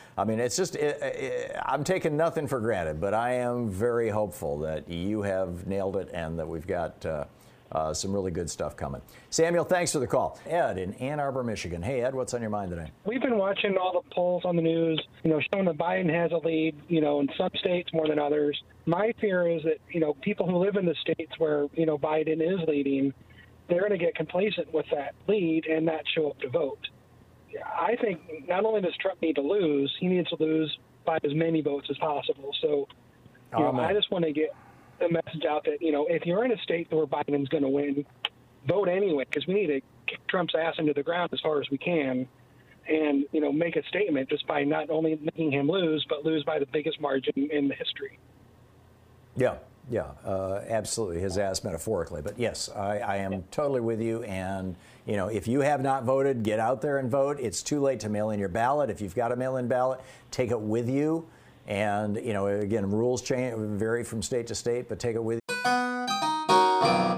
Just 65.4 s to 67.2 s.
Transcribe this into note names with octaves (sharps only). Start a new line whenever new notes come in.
B4
B3 F#5
G5 D#6
D#4
C#4 D#4 F#4 A#4
B1 F2 D#3 D6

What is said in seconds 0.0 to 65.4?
I mean, it's just it, it, I'm taking nothing for granted, but I am very hopeful that you have nailed it and that we've got. Uh, uh, some really good stuff coming. Samuel, thanks for the call. Ed in Ann Arbor, Michigan. Hey, Ed, what's on your mind today? We've been watching all the polls on the news, you know, showing that Biden has a lead, you know, in some states more than others. My fear is that, you know, people who live in the states where, you know, Biden is leading, they're going to get complacent with that lead and not show up to vote. I think not only does Trump need to lose, he needs to lose by as many votes as possible. So, you know, I just want to get the message out that you know if you're in a state where Biden's going to win, vote anyway because we need to kick Trump's ass into the ground as far as we can, and you know make a statement just by not only making him lose but lose by the biggest margin in the history. Yeah, yeah, uh, absolutely. His ass metaphorically, but yes, I, I am yeah. totally with you. And you know, if you have not voted, get out there and vote. It's too late to mail in your ballot. If you've got a mail-in ballot, take it with you. And you know, again, rules change, vary from state to state, but take it with